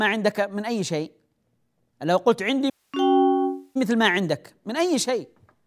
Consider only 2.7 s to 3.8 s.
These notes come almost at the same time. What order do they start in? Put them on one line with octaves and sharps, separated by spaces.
C#4 F#4 G5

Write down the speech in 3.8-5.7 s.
مثل ما عندك من أي شيء.